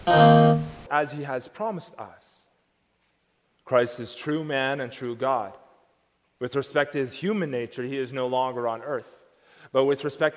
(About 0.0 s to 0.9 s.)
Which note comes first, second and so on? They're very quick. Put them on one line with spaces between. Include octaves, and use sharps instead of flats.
F3 D#4 D#3 C4 A#3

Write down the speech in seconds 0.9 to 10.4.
as he has promised us? Christ is true man and true God. With respect to his human nature, he is no longer on earth. But with respect